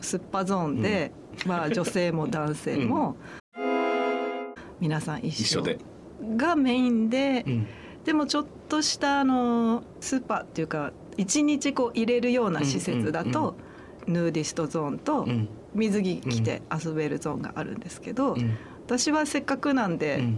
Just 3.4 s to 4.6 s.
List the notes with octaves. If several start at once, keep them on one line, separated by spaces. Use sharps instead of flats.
B3 C4 E4 G#4 F5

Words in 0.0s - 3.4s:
スッパゾーンで、まあ、女性も男性も